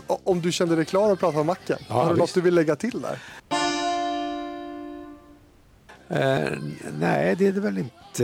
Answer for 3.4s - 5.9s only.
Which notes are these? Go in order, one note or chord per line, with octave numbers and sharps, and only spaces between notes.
D4 F4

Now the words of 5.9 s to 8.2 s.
Eh, nej, det är det väl inte.